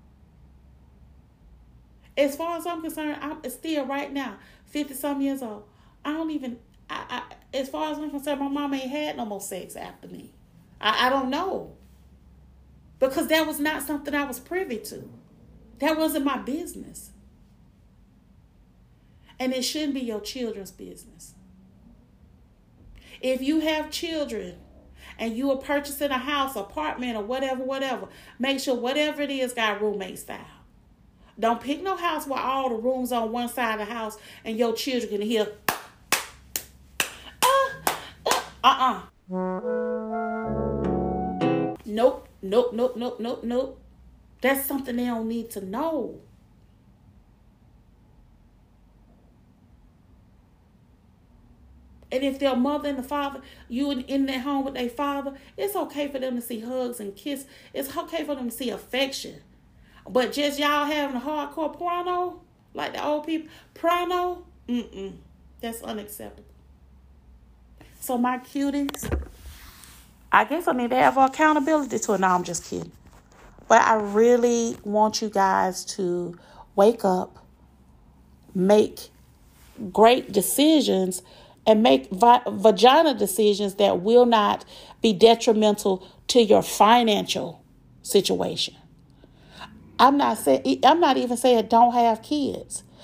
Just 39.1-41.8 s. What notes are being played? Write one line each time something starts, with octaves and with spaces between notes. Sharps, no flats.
F#3
A3 B4
F5
C#2 C#5
F#2 F#5
C3 E3 G#3 C4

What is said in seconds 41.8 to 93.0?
Nope, nope, nope, nope, nope, nope. That's something they don't need to know. And if their mother and the father, you in, in their home with their father, it's okay for them to see hugs and kiss. It's okay for them to see affection. But just y'all having a hardcore porno, like the old people. Prano, mm-mm, that's unacceptable. So my cuties, I guess I need to have accountability to it. No, I'm just kidding. But I really want you guys to wake up, make great decisions, and make vi- vagina decisions that will not be detrimental to your financial situation. I'm not saying I'm not even saying don't have kids,